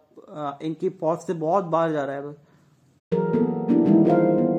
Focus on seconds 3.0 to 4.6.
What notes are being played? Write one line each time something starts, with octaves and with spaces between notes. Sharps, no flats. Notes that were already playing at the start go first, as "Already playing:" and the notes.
E3 F#3 G#4 A#4
A#3 B3 A4
F#3 A#3 B3 D4 E4 G4
D#3 E3 G3 G#3 D#4 E4
F4 A#4 C5 F5
B3